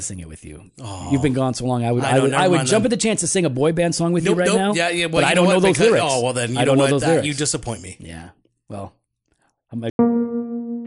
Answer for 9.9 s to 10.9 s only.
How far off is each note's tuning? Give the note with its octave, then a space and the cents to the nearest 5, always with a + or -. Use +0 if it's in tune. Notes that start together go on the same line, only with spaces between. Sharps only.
A#3 +15